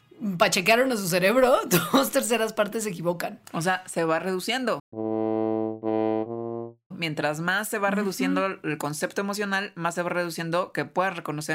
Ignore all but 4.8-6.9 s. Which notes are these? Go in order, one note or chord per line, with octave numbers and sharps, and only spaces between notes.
A2
A2
A#2